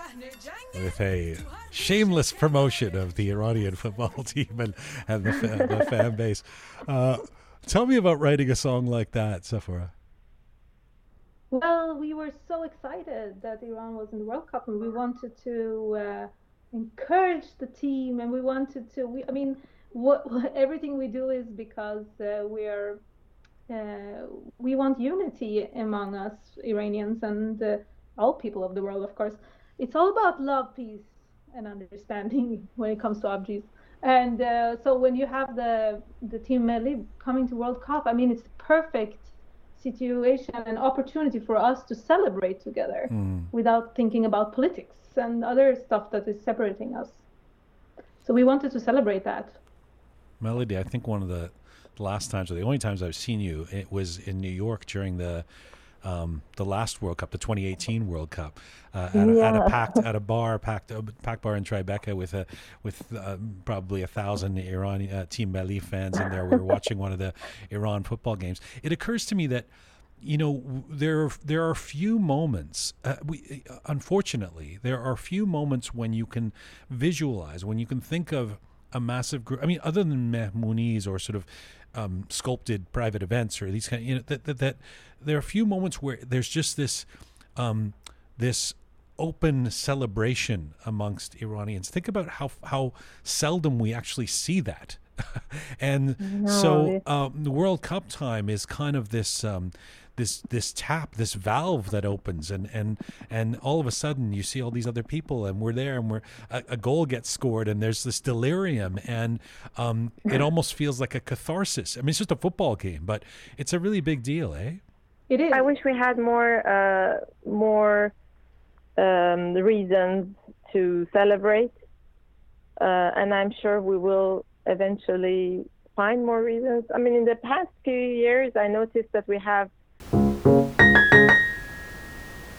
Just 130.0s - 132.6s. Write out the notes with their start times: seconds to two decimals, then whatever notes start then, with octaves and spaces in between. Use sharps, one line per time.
130.13 C#2
130.45 C#3 A#3
130.79 C#2 A#6
130.95 G#6
131.12 C#3 G#3 A#6
131.29 A#6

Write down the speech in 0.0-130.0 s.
with a shameless promotion of the Iranian football team and, and the, fan, the fan base. Uh, tell me about writing a song like that, Safoura. Well, we were so excited that Iran was in the World Cup, and we wanted to uh, encourage the team, and we wanted to. We, I mean, what, what, everything we do is because uh, we're uh, we want unity among us Iranians, and uh, all people of the world, of course. It's all about love, peace, and understanding when it comes to Abjeez. And uh, so when you have the the team Melli coming to World Cup, I mean, it's the perfect situation and opportunity for us to celebrate together without thinking about politics and other stuff that is separating us. So we wanted to celebrate that. Melody, I think one of the last times, or the only times I've seen you, it was in New York during the um, the last World Cup, the 2018 World Cup, uh, at, a, at a packed at a bar, packed uh, packed bar in Tribeca with a with uh, probably a thousand Iran uh, Team Melli fans in there. We were watching one of the Iran football games. It occurs to me that you know there there are few moments uh, we unfortunately there are few moments when you can visualize when you can think of a massive group i mean other than mehmoonies or sort of um, sculpted private events or these kind of, you know that, that, that there are a few moments where there's just this um, this open celebration amongst Iranians. Think about how how seldom we actually see that and No, so um, the World Cup time is kind of this um, this this tap, this valve that opens, and and and all of a sudden you see all these other people, and we're there, and we're a, a goal gets scored, and there's this delirium, and um, it almost feels like a catharsis. I mean, it's just a football game, but it's a really big deal, eh? It is. I wish we had more uh, more um, reasons to celebrate, uh, and I'm sure we will eventually find more reasons. I mean, in the past few years, I noticed that we have